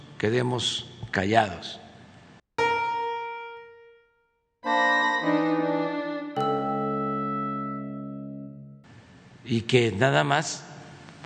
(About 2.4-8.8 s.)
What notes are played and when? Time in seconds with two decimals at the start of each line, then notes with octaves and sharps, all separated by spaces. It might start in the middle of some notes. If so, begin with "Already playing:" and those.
2.58 A#4
4.65 A#3 D4 C5 B5 A#6
5.22 E3 D4 D#4
5.60 D4
6.37 C#2 A4 E5 G5 E6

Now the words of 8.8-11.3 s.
Y que nada más